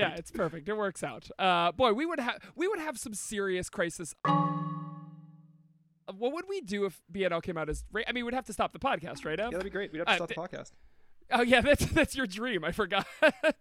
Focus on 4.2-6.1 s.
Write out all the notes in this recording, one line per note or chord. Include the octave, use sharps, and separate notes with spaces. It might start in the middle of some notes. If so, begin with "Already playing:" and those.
D#3 F3 D4 G#5 C#6